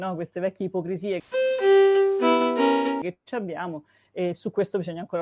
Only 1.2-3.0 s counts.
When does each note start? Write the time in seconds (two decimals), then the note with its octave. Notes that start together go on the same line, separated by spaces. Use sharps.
1.32 C5
1.61 G4
2.19 B3 E4
2.56 C#4 A#4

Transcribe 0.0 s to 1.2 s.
no? queste vecchie ipocrisie